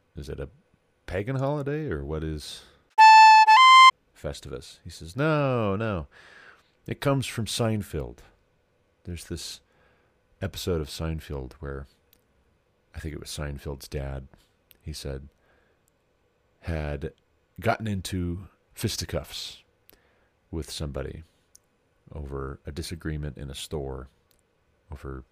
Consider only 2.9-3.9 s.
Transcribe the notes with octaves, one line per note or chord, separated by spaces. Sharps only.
A5
A5
C6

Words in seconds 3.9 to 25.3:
Festivus? He says, No, no. It comes from Seinfeld. There's this episode of Seinfeld where I think it was Seinfeld's dad, he said, had gotten into fisticuffs with somebody over a disagreement in a store over